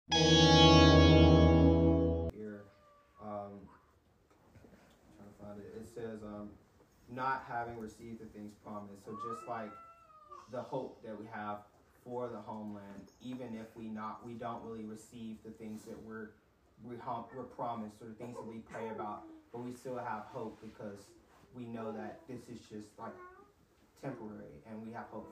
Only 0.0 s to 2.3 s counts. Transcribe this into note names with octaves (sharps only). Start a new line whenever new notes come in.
E2 D#3 E3 C#4 G#5